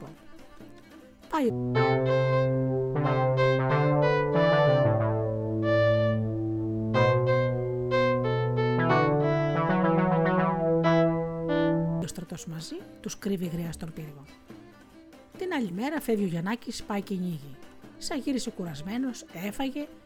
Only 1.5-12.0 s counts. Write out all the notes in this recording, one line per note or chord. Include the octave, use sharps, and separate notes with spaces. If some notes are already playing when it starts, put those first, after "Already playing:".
Already playing: B2
C3 A4
C5
D3
C3 C5
C5
C3
D3 C5
B4
E3 D5
D3
C3
A2
A2
D5
B2 C5
C5
C5
A4
A4
E3
D3 F#4
E4
E3
F#3
E3
F#3
E3
F#3
E3
E3 E4
D4